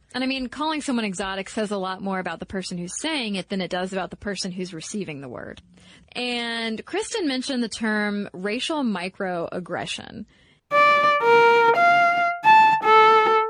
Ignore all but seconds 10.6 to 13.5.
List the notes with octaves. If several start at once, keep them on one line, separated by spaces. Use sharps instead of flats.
D5
A#4
F5
A5
A4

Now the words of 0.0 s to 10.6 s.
And I mean, calling someone exotic says a lot more about the person who's saying it than it does about the person who's receiving the word. And Kristen mentioned the term racial microaggression.